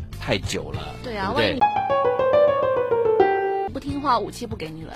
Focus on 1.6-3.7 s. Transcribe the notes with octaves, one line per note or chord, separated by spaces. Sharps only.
G#5
G5
C#5
B4
C5
D5
C#5
C5
B4
A#4
A4
G4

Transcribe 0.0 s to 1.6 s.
太久了，对啊，万一你？